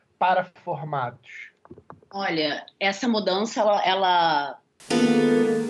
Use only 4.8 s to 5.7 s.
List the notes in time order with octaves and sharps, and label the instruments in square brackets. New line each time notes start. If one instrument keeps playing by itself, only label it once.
[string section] D#3 G#3 A#3 [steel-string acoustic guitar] B3 F4 A4